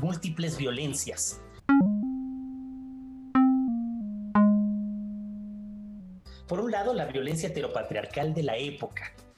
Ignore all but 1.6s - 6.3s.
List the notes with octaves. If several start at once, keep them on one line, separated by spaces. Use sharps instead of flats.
C#4
F#3
G#3
C4
C4
A#3
G#3
G#3
F#3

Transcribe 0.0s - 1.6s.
múltiples violencias.